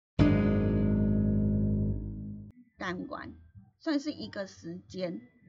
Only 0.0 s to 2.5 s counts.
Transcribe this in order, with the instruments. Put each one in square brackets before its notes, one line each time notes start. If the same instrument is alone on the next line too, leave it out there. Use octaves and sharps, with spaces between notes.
[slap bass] G#1 F#2 G#3 D4